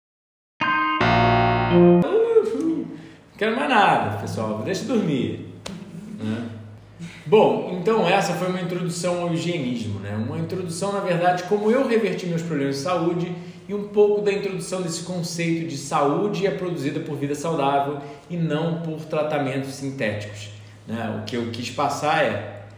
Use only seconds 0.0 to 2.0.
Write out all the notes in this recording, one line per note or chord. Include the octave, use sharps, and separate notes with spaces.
D#4 C6 G6
A#1 F#4 F5 G5
F3 D#5